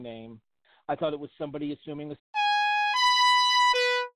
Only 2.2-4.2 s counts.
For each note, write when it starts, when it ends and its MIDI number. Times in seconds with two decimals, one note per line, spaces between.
2.35 2.88 80
2.94 3.69 83
3.74 4.01 71